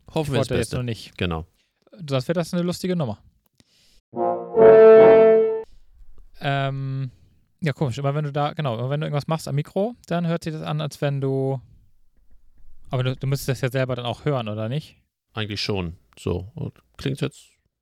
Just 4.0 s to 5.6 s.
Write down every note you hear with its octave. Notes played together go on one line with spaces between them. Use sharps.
A#2 F3
F2 C#3 F#3 A3 A4
F2 C3 D#3 F#3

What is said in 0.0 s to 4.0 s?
Hoffen wir das Wollte jetzt noch nicht. Genau. Sonst wäre das eine lustige Nummer.